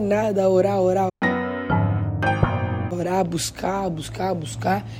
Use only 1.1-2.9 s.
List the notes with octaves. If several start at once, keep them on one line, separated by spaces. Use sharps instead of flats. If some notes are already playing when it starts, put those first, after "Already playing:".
F#2 B3 A#6
F2 G#2 D3 D#3 F3
G#1 G5 G6
F#2 A#2 B3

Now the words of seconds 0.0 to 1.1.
nada orar, orar,